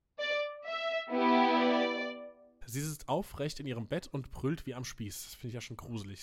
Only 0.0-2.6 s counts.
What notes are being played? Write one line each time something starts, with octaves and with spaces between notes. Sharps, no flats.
D5
E5
B3 E4 G4
D5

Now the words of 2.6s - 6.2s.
Sie sitzt aufrecht in ihrem Bett und brüllt wie am Spieß. Das finde ich ja schon gruselig.